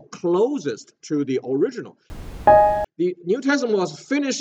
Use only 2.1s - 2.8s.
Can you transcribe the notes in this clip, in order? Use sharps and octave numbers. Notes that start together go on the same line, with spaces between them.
D#5 G#5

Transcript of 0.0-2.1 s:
closest to the original,